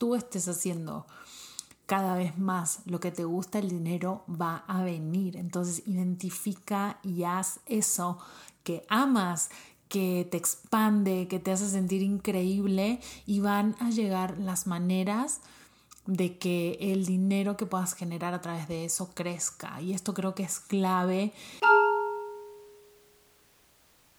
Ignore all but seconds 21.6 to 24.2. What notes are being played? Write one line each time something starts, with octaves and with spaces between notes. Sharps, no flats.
G#4 A5 A#5 F6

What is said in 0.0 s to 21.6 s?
tú estés haciendo cada vez más lo que te gusta, el dinero va a venir. Entonces, identifica y haz eso que amas, que te expande, que te hace sentir increíble y van a llegar las maneras de que el dinero que puedas generar a través de eso crezca. Y esto creo que es clave